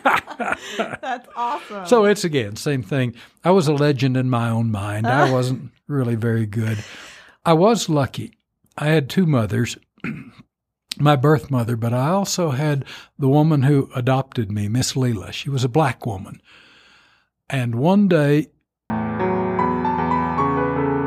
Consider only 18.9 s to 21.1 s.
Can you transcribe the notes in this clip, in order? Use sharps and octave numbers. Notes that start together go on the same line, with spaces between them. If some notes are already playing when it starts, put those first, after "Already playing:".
Already playing: E2 A2
F#3
E2 B5
A5
E2
B5
C#3 C#6
B4
C#3 A4